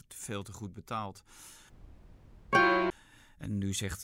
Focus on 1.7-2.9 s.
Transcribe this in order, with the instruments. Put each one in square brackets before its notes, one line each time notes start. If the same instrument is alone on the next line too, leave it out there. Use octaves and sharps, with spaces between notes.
[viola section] F#3 E4 F4 [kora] C#5 G5